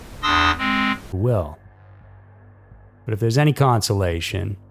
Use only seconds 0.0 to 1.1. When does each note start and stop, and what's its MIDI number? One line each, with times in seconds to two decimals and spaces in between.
0.23 0.51 40
0.23 0.51 62
0.23 0.51 84
0.23 0.51 87
0.23 0.51 88
0.23 0.51 94
0.58 0.92 56
0.58 0.92 60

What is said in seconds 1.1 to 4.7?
will. But if there's any consolation,